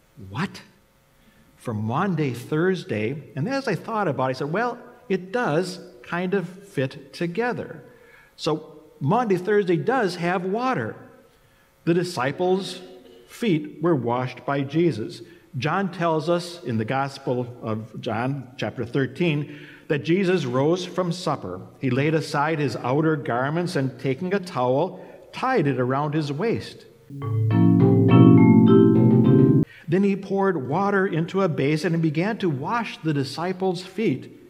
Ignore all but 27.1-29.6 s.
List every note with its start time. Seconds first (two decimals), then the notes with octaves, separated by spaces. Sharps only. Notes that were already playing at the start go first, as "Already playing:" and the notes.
Already playing: C#3
27.22 A2
27.51 F3 A#3 C#4 E4
27.80 A2 C3
28.08 B2 F3 A#3 C#4 E4
28.38 A3
28.67 C4 E4 G4
28.95 B2 A3
29.11 C3
29.24 C#3 C4 E4 G4
29.39 D#3